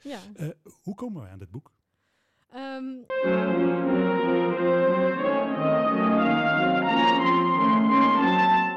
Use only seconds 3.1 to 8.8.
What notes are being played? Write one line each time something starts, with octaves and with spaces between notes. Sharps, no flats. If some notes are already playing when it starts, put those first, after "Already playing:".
Already playing: C5
F#3 A3 C#4
F3 A#3 C#4
F#3 C4 A#4
F3 C4
F3 C4 C5
F#3 C4
D#3 A3 C#4 C#5
D#3 A3 C4 D#5
D#3 F#3 A3 C#4
D#3 A#3 C#4 F5
F#3 C4
F3 A#3 C#4 A#5
F3 C4 C6
D#3 A3 C#4
D#3 A#3 C#4 C6
F#3 C4 A5